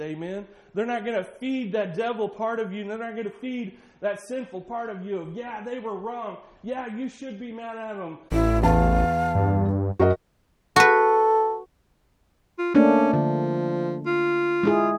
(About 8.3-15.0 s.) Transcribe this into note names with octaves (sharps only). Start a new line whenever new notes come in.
A1 E4
E2 F5 A5
G2
F#2 F#4 A#4 D#5
F#4 A4 B4
F4
A3 A#3 C#4 D4
D3 F3
F4
G#3 E4 G#4